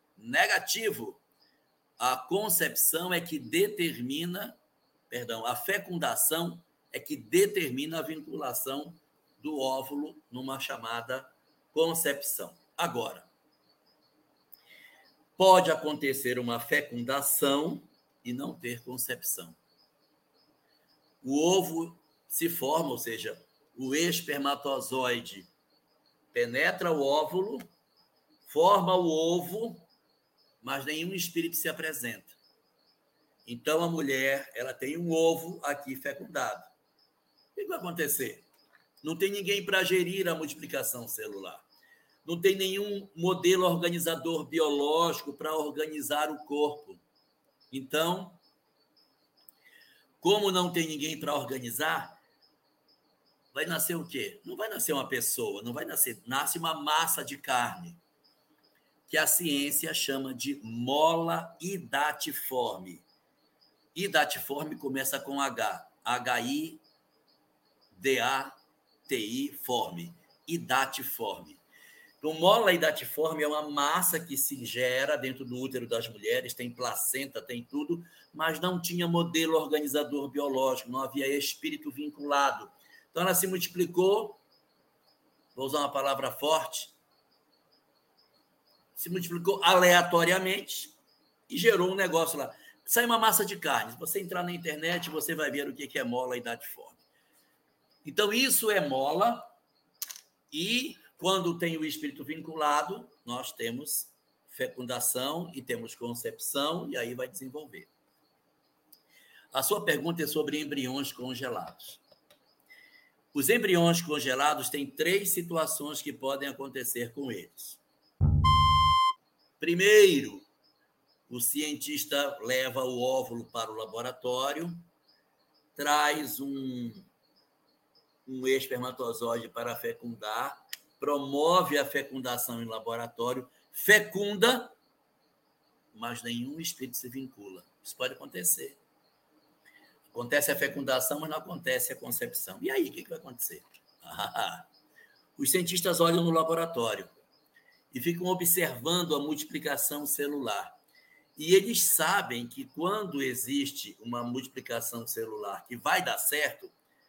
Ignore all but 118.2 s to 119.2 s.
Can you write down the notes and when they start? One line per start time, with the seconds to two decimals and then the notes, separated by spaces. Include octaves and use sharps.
118.21 F#1 D2
118.45 C6